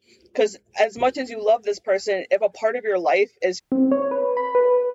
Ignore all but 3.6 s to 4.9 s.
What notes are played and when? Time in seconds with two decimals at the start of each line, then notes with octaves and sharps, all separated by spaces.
3.72 C4
3.91 C#5
4.11 B4
4.37 B5
4.55 B4